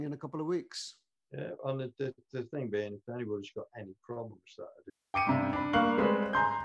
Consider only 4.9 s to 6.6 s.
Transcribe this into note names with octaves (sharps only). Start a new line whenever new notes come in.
G5 D6 C#7 D#7
G2 C3
D4 B5
G3 A#3 F5 C#6 F#6 F#7
G3 G#3 C4 B4
G#5 A#5 C6 G6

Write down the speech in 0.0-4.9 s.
in a couple of weeks. Yeah, and the, the, the thing being, if anybody's got any problems that I